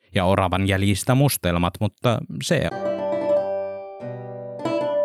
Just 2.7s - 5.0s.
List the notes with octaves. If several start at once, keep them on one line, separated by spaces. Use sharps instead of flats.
G2 G3 G4
E4
D4
E4
D4
E4
G4
B2 G3
D4
E4
D4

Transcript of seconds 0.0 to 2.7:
ja oravan jäljistä mustelmat, mutta se